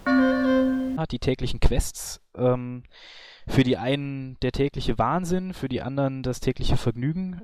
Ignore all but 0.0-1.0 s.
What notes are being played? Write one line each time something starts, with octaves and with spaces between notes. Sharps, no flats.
C4 D5
C5
D5
C5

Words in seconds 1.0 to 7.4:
hat, die täglichen Quests. Ähm, für die einen der tägliche Wahnsinn, für die anderen das tägliche Vergnügen.